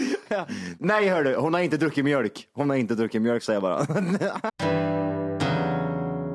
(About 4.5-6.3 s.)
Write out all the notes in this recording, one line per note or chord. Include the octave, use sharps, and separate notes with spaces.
G2 E3 G3
E2 C#3 F#3